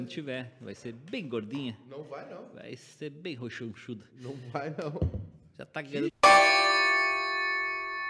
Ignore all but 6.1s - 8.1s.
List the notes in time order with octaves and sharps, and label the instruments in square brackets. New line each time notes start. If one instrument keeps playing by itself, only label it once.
[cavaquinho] E4 F4 G4 [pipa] D5 [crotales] C#6 A6 C#7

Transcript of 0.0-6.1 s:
quando tiver. Vai ser bem gordinha. Não vai, não. Vai ser bem roxonchuda. Não vai, não. Já tá Que grandinha.